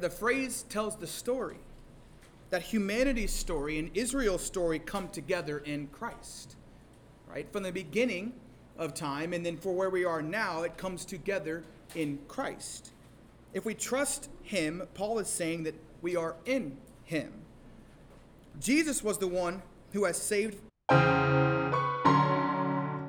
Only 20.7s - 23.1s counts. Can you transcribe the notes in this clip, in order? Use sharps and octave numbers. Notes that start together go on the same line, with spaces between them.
E2 C#3 C5 G5
B4 C#6
B1 D3 C#4 C#5 A#5 C6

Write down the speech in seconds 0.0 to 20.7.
The phrase tells the story that humanity's story and Israel's story come together in Christ, right? From the beginning of time and then for where we are now, it comes together in Christ. If we trust Him, Paul is saying that we are in Him. Jesus was the one who has saved.